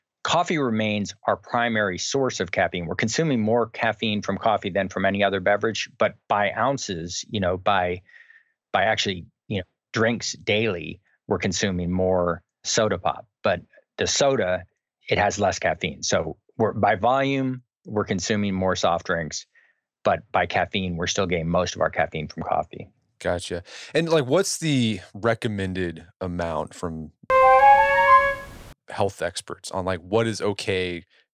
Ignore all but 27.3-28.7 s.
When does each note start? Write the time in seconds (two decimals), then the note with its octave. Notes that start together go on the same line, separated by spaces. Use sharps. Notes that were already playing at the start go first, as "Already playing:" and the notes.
Already playing: C5
27.43 G5
27.59 C#5 G#5
27.77 A5
27.94 A#5
28.05 C6